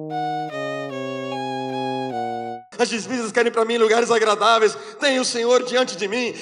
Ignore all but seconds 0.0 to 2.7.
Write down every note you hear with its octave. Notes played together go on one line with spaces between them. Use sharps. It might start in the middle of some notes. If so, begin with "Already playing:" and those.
Already playing: D#3
F#5
C#3 D#5
C3 C#5
G#5
G#5
A#2 F#5